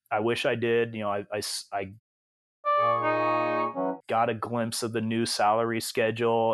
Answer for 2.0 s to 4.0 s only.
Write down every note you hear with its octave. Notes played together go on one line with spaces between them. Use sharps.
D5
A#2 G#4 C#6
D#4
E3 F#3 C#4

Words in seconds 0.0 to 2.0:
I wish I did. You know, I, I, I